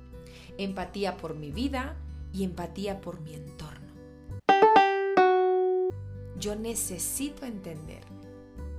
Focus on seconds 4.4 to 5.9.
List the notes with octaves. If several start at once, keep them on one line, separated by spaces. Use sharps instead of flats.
G4
A4
G4
F#4